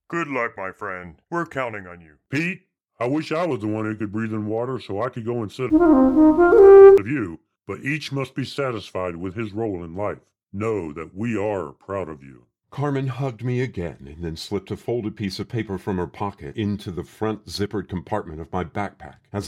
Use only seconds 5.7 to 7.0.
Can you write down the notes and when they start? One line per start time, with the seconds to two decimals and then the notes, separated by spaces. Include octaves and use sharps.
5.71 D#4
5.79 F4
5.86 D#4
5.93 C4
6.15 D#4
6.37 F4
6.52 A#4
6.58 G4